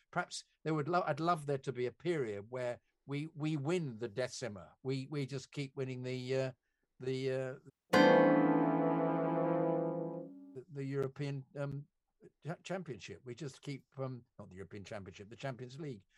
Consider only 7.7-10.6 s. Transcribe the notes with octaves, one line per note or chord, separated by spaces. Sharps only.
E3 F3 G3 A3 B3 C#4 D4 C5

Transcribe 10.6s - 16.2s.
the, European um, championship. We just keep um, not the European Championship, the Champions League.